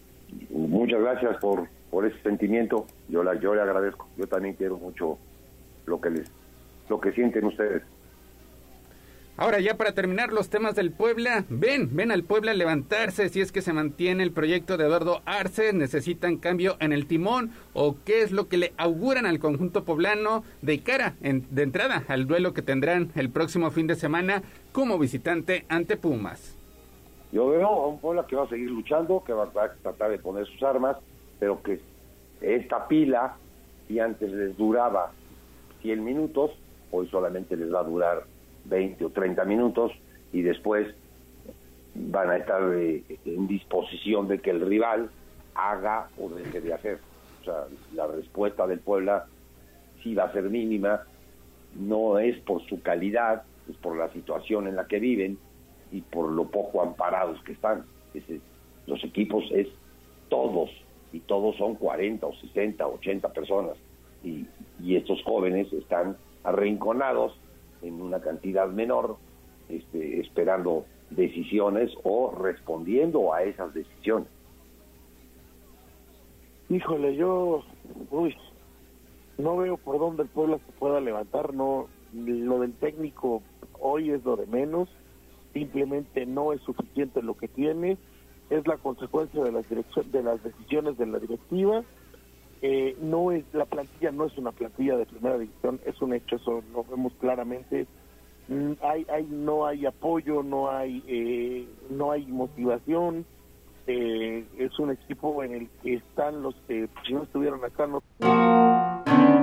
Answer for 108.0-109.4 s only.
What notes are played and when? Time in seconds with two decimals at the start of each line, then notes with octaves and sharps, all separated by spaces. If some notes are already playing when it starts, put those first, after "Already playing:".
108.22 F3 A#3 F#4
109.06 D3 D#3 B3 C#4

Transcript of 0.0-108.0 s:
Muchas gracias por, por ese sentimiento. Yo, la, yo le agradezco. Yo también quiero mucho lo que les, lo que sienten ustedes. Ahora ya para terminar los temas del Puebla, ven, ven al Puebla levantarse si es que se mantiene el proyecto de Eduardo Arce, necesitan cambio en el timón o qué es lo que le auguran al conjunto poblano de cara de entrada al duelo que tendrán el próximo fin de semana como visitante ante Pumas. Yo veo a un Puebla que va a seguir luchando, que va a tratar de poner sus armas, pero que esta pila, si antes les duraba 100 minutos, hoy solamente les va a durar 20 o 30 minutos y después van a estar eh, en disposición de que el rival haga o deje de hacer. O sea, la respuesta del Puebla sí va a ser mínima, no es por su calidad, es por la situación en la que viven y por lo poco amparados que están. los equipos es todos, y todos son 40 o 60, 80 personas, y, y estos jóvenes están arrinconados en una cantidad menor, este, esperando decisiones o respondiendo a esas decisiones. Híjole, yo, uy, no veo por dónde el pueblo se pueda levantar, no, lo del técnico hoy es lo de menos, simplemente no es suficiente lo que tiene, es la consecuencia de las de las decisiones de la directiva eh, no es la plantilla no es una plantilla de primera división es un hecho eso lo vemos claramente. Mm, hay hay no hay apoyo no hay eh, no hay motivación. Eh, es un equipo en el que están los que si no estuvieran acá no